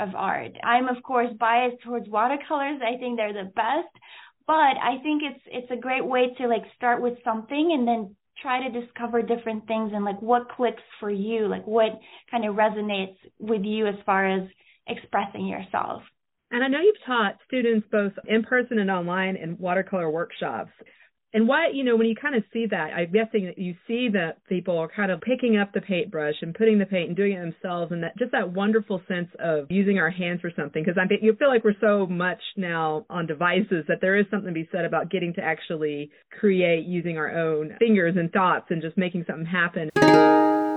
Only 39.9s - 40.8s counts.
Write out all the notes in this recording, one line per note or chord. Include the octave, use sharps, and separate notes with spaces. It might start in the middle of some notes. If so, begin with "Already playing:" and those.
G#4
D#4
G#4
A#4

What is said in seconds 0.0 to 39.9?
of art. I'm of course biased towards watercolors. I think they're the best, but I think it's it's a great way to like start with something and then try to discover different things and like what clicks for you, like what kind of resonates with you as far as expressing yourself. And I know you've taught students both in person and online in watercolor workshops. And why, you know, when you kind of see that, I'm guessing that you see that people are kind of picking up the paintbrush and putting the paint and doing it themselves and that just that wonderful sense of using our hands for something. Because I think you feel like we're so much now on devices that there is something to be said about getting to actually create using our own fingers and thoughts and just making something happen.